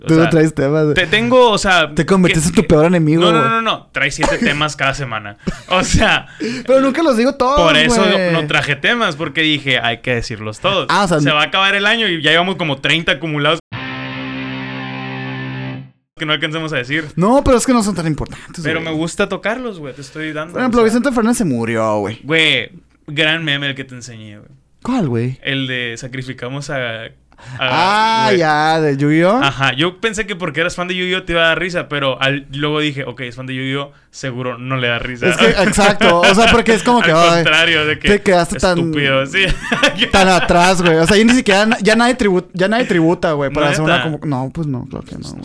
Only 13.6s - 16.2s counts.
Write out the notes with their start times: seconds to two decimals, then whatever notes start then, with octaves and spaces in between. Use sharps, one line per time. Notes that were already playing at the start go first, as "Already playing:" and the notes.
13.73 C2 C4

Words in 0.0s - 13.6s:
Tú no traes temas, güey. te tengo, o sea... Te convertiste que- en tu peor enemigo, No, no, no, no, no. Trae siete temas cada semana. O sea, Pero nunca los digo todos, por eso no traje temas, porque dije, hay que decirlos todos. Ah, o sea, Se va a acabar el año y ya llevamos como 30 acumulados